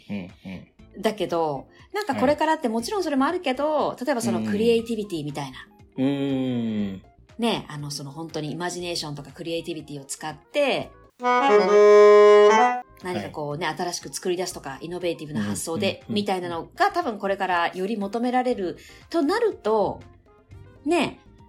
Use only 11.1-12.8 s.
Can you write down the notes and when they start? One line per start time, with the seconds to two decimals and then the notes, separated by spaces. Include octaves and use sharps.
11.22 B3
11.41 C#4
11.48 G#3
11.58 F#3
11.67 G#3
12.49 A3
12.58 B3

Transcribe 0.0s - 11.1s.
うん、うん、だけど、なんかこれからってもちろんそれもあるけど、例えばそのクリエイティビティみたいな。うーん。ね、あの、その本当にイマジネーションとかクリエイティビティを使って、